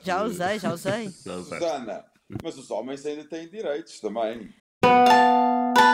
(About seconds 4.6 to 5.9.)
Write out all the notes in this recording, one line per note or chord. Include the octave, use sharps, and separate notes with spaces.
B3
F5 A5
B4 A5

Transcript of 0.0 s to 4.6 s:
Já usei, já usei. já usaste. Susana, mas os homens ainda têm direitos também.